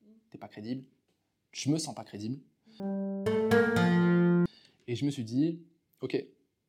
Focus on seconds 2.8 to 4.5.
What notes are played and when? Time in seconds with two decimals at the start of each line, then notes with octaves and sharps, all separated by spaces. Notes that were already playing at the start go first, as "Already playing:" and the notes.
Already playing: G3
3.26 A3
3.51 A#3
3.76 F3